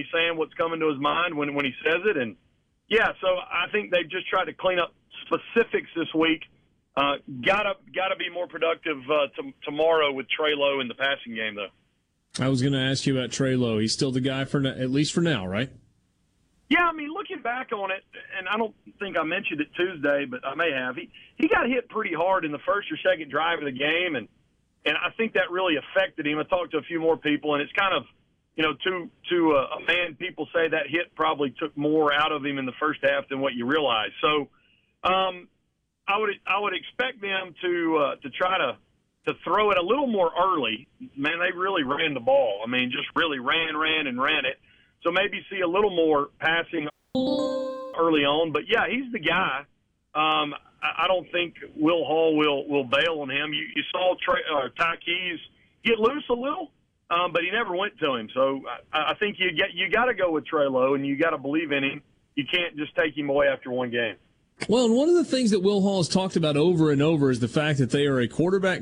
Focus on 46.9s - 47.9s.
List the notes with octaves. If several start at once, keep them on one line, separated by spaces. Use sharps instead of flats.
C4
D4
C5